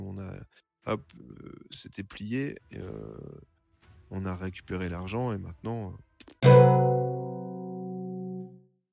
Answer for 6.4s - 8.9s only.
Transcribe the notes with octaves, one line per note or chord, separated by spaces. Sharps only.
C3 F#3 B4